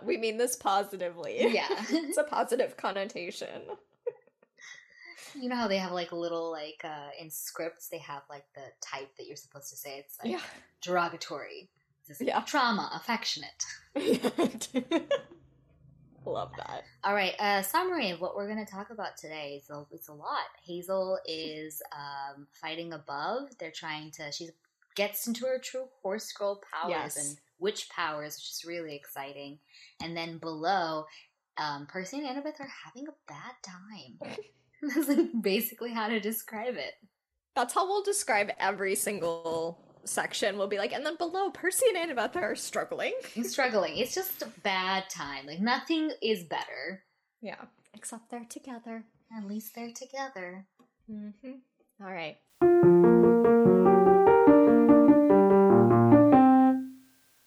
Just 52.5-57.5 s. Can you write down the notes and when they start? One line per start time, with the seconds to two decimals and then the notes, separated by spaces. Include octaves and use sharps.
52.61 F4
52.83 F3
53.04 A#3
53.23 A#3
53.44 A#3
53.65 F#3
53.85 G4
54.06 G4
54.27 A#4
54.47 D4
54.67 A#3
54.89 D4
55.08 D4
55.30 G3
55.50 G3
55.70 A#2
55.90 A#2
56.12 D4
56.32 C4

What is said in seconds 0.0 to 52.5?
We mean this positively. Yeah. it's a positive connotation. You know how they have like little like uh in scripts they have like the type that you're supposed to say. It's like Yeah. derogatory. Is Yeah. trauma, affectionate. Love that. All right, uh summary of what we're gonna talk about today is a, it's a lot. Hazel is um fighting above. They're trying to she gets into her true horse girl powers Yes. and witch powers, which is really exciting. And then below, um Percy and Annabeth are having a bad time. That's like basically how to describe it. That's how we'll describe every single section. We'll be like, and then below, Percy and Annabeth are struggling. Struggling. It's just a bad time. Like nothing is better. Yeah. Except they're together. At least they're together. Mm-hmm. All right.